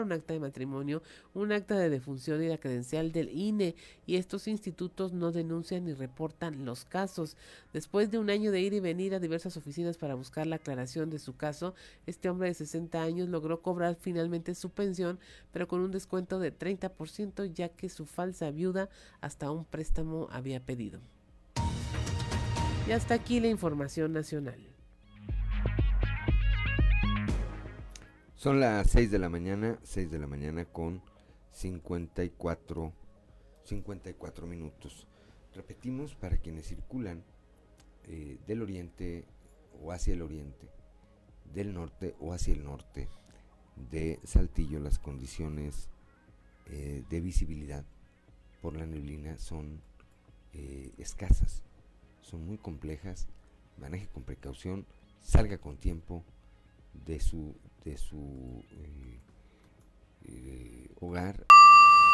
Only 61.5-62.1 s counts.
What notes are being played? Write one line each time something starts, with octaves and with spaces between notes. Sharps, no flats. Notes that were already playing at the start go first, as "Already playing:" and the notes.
Already playing: D6